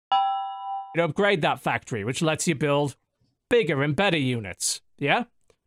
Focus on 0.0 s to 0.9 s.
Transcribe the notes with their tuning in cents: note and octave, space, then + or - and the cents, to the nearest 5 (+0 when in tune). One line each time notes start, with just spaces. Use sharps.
G5 +0 B5 +0